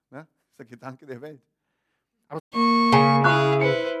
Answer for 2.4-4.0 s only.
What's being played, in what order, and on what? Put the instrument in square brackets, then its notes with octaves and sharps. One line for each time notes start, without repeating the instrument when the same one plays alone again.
[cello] A#3 [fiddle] C#6
[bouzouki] C#3 [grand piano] G#5
[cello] E4 [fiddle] G#4 F5 [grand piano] C#6 F6 F#6
[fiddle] B4 C5 [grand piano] C#7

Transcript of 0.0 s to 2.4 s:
Ne? Das ist der Gedanke der Welt. Aber